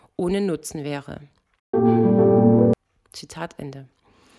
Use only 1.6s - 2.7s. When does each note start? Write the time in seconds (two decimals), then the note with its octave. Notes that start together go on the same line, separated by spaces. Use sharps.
1.73 A#2 G4 A4
2.04 G3
2.18 G4 A4
2.33 A#2
2.58 B4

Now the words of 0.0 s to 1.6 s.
ohne Nutzen wäre.